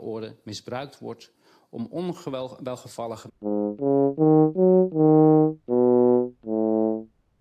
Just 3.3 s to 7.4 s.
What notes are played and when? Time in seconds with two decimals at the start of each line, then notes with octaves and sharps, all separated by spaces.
3.43 G#2
3.81 C#3
4.19 D#3
4.56 F#3
4.94 D#3
5.70 B2
6.46 A2